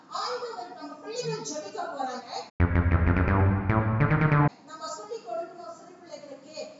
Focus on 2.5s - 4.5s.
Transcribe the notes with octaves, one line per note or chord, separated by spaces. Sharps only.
F2
F2
E2
F2
F#2
G2
A2
D3
D#3
D#3
D3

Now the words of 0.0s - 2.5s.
ஆண்டவர் நம்ம பிள்ளைகள் ஜெபிக்க போறாங்க